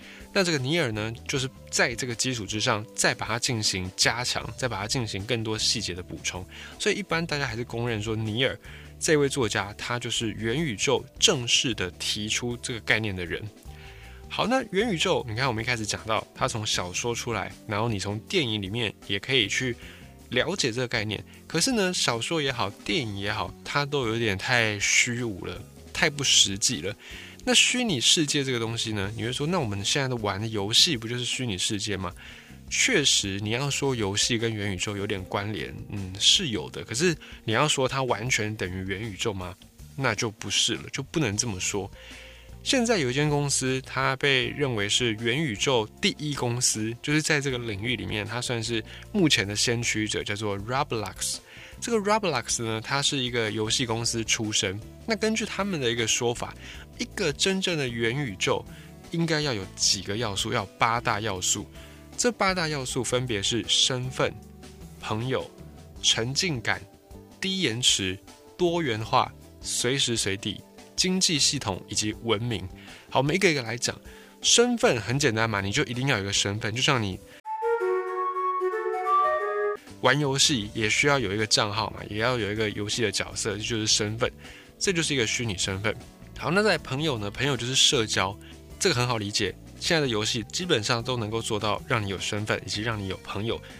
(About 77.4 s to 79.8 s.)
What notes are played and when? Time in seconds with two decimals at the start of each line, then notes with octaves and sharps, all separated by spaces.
77.45 A5
77.62 A#4
77.80 F#4
78.07 C#6
78.34 C#6
78.60 F#4
78.72 A4
78.93 F#5
79.05 D6
79.23 D#5
79.40 G#4